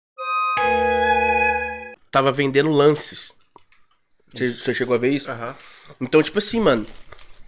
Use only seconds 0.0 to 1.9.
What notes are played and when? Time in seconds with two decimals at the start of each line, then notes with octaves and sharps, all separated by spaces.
0.19 C5 D#6
0.57 D2 A#4 B4 G#5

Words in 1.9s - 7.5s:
tava vendendo lances. Você, você chegou a ver isso? Aham. Então, tipo assim, mano.